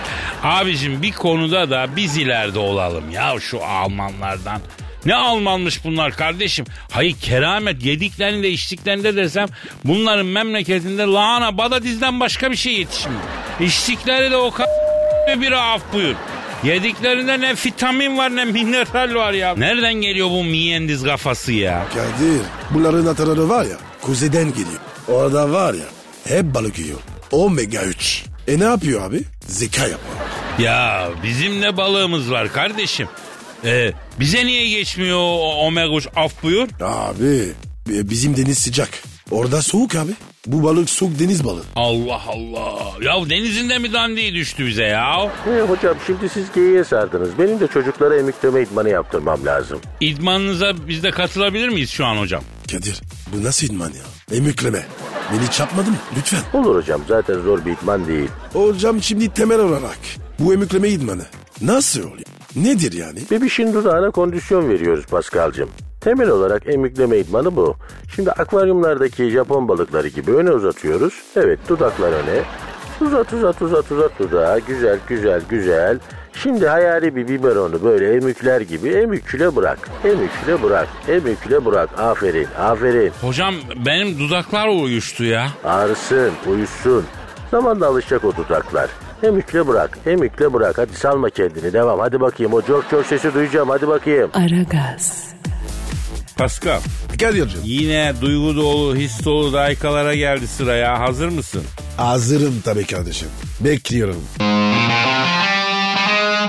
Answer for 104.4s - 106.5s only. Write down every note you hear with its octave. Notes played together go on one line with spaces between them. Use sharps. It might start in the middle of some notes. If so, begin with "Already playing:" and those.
Already playing: G#2
A#2
A#2
C3
F3
G3
G3
G#3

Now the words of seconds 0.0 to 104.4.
abicim bir konuda da biz ileride olalım ya şu Almanlardan. Ne Almanmış bunlar kardeşim? Hayır keramet yediklerinde içtiklerinde desem bunların memleketinde lahana bada dizden başka bir şey yetişmiyor. İçtikleri de o kadar bir af buyur. Yediklerinde ne vitamin var ne mineral var ya. Nereden geliyor bu miyendiz kafası ya? Kadir bunların ataları var ya kuzeyden geliyor. Orada var ya hep balık yiyor. Omega 3. E ne yapıyor abi? Zeka yapıyor. Ya bizim de balığımız var kardeşim. Ee, bize niye geçmiyor o omega 3 af buyur? Abi e, bizim deniz sıcak. Orada soğuk abi. Bu balık soğuk deniz balığı. Allah Allah. Ya denizinde mi dandiği düştü bize ya? He hocam şimdi siz geyiğe sardınız. Benim de çocuklara emikleme idmanı yaptırmam lazım. İdmanınıza biz de katılabilir miyiz şu an hocam? Kadir bu nasıl idman ya? Emükleme. Beni çarpmadı mı? Lütfen. Olur hocam zaten zor bir idman değil. Hocam şimdi temel olarak bu emükleme idmanı nasıl oluyor? Nedir yani? Bebişin dudağına kondisyon veriyoruz Paskal'cığım. Temel olarak emükleme idmanı bu. Şimdi akvaryumlardaki Japon balıkları gibi öne uzatıyoruz. Evet dudaklar öne. Uzat uzat uzat uzat dudağı. Güzel güzel güzel. Şimdi hayali bir biberonu böyle emükler gibi emükle bırak. Emükle bırak. Emükle bırak. Aferin aferin. Hocam benim dudaklar uyuştu ya. Ağrısın, uyusun. Zamanla alışacak o dudaklar. Emükle bırak, emükle bırak. Hadi salma kendini. Devam. Hadi bakayım. O çok çok sesi duyacağım. Hadi bakayım. Aragaz, Pascal Kadir'cim. yine duygu dolu his dolu dakikalara geldi sıraya hazır mısın? Hazırım tabii kardeşim. Bekliyorum.